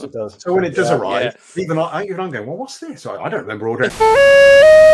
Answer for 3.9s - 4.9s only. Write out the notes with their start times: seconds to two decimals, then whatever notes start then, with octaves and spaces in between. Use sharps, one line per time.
4.00 A4
4.15 C#5
4.63 D#5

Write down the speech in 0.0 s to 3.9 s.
it does. So when it does Yeah. arrive, even I, even I'm going, well, what's this? I, I don't remember ordering